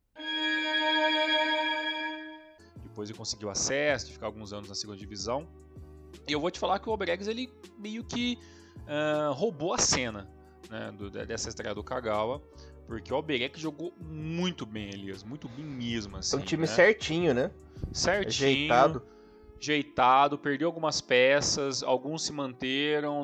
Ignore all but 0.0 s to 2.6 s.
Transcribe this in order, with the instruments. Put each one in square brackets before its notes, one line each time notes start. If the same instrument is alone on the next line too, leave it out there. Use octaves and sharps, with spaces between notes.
[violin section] D#4 G#6 D7